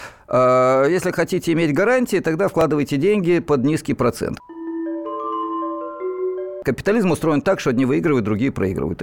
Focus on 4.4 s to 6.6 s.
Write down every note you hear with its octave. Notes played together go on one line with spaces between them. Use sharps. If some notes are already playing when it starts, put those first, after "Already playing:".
Already playing: B5
E4
E4
D5
A4 C6
E4 D6
C6
E4
D5
B4
F#4
F#4
D5